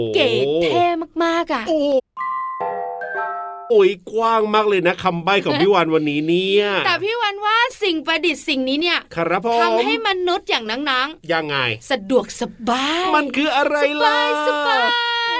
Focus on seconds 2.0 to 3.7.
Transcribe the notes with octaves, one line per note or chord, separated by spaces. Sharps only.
C6 D6 B6
G#4 B4 D#5 F5 G5 A5
D#5 G6
G4 F5 A5 E6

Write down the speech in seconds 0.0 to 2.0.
เก๋เท่มากๆอะโอ้